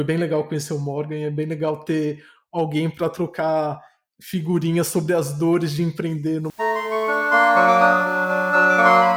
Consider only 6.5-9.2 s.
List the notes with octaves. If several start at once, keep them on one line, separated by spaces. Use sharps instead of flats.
A3 A#5
C6
A3
C#6
D4 C#6
A#3 C6
F#3 C#6
D6
D4 D#6
F#3
D4
F#3 E6
D6
A#3 C#6
C6
B5